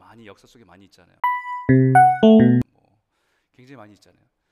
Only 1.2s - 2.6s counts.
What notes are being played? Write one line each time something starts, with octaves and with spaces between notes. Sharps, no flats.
B5
C3
F#5
A3
B2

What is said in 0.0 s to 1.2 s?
많이 역사 속에 많이 있잖아요.